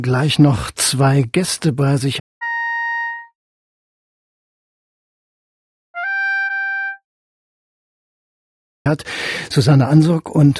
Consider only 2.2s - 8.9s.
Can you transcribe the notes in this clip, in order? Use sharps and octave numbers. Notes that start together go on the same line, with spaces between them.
A#5
F5
G5
G5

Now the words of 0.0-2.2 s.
gleich noch zwei Gäste bei sich